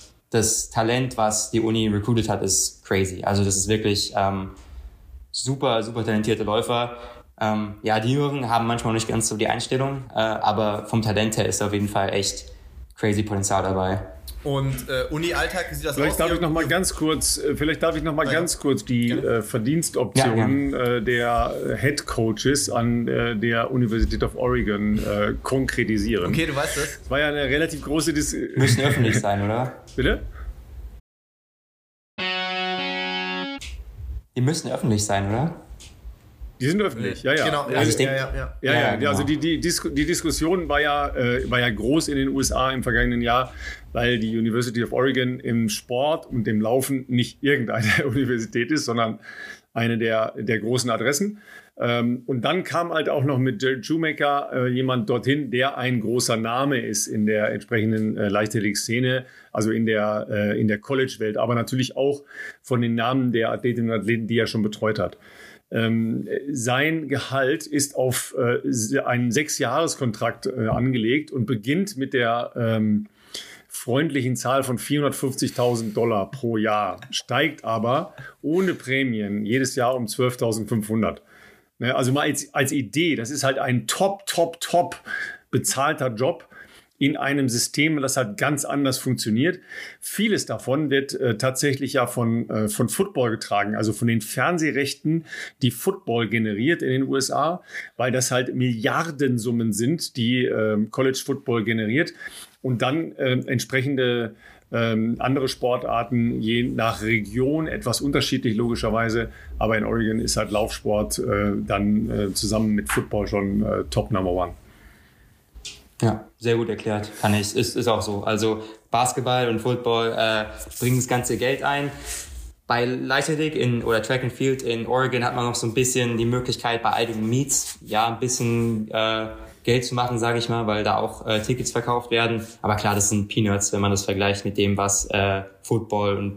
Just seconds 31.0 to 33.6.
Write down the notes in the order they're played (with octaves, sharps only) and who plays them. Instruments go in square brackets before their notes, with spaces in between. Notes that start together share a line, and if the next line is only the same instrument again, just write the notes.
[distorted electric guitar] F#3 [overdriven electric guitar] F#4
[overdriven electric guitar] C#4